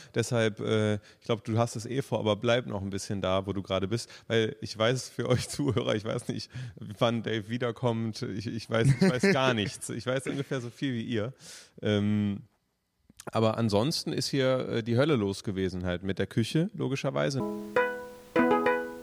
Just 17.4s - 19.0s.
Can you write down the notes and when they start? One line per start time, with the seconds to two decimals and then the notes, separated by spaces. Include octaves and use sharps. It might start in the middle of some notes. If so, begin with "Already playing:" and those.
Already playing: G#3 E4
17.76 B4
18.36 B3 E4 B4
18.51 G#4
18.66 B4